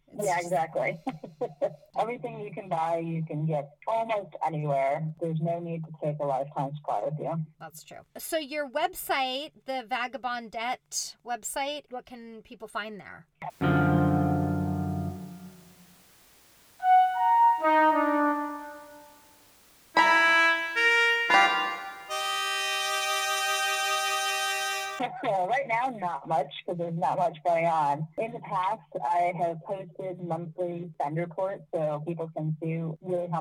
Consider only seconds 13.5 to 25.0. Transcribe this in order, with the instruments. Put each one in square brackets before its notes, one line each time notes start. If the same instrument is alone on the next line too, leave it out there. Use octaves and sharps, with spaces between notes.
[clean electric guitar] F#2 D3 F3
[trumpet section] F#5
A#5
D#4
D4
[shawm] E4 [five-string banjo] A#5 B5
[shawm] A#4
[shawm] F4 [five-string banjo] G4 B4
[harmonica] G4 D#5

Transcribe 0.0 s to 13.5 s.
Yeah, exactly. Everything you can buy, you can get almost anywhere. There's no need to take a lifetime supply with you. That's true. So, your website, the Vagabondette website, what can people find there?